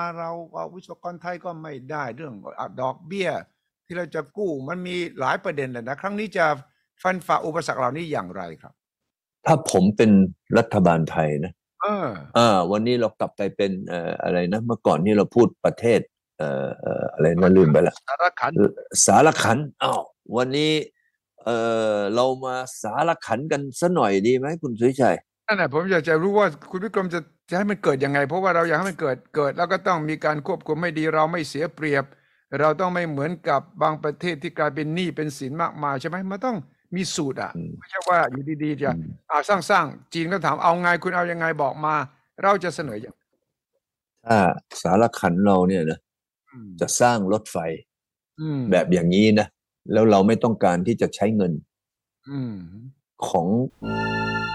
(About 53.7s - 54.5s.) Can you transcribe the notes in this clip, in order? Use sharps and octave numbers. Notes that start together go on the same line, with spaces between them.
A1 A5 F6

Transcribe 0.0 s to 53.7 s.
เราเอาวิศวกรไทยก็ไม่ได้เรื่องอะดอกเบี้ยที่เราจะกู้มันมีหลายประเด็นเลยนะ ครั้งนี้จะฟันฝ่าอุปสรรคเหล่านี้อย่างไรครับถ้าผมเป็นรัฐบาลไทยนะเอออ่าวันนี้เรากลับไปเป็นเอ่ออะไรนะเมื่อก่อนนี่เราพูดประเทศเอ่อเอ่ออะไรนะลืมไปละสารขันสารขันอ้าววันนี้เอ่อเรามาสารขันกันสัหน่อยดีไหมคุณสุวิชัยนั่นแหละผมอยากจะรู้ว่าคุณวิกรมจะจะให้มันเกิดยังไง เพราะว่าเราอยากให้มันเกิดเกิด แล้วก็ต้องมีการควบคุมไม่ดีเราไม่เสียเปรียบเราต้องไม่เหมือนกับบางประเทศที่กลายเป็นหนี้เป็นสินมากมายใช่ไหมมันต้องมีสูตรอะอืมไม่ใช่ว่าอยู่ดีๆจะอืมอ่าสร้างสร้างจีนก็ถามเอาไงคุณเอายังไงบอกมาเราจะเสนออย่างถ้าสารขันเราเนี่ยนะอืมจะสร้างรถไฟอืมแบบอย่างนี้นะแล้วเราไม่ต้องการที่จะใช้เงินอืมของ